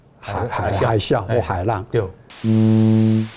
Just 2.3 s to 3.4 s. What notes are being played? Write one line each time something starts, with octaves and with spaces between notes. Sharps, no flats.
A2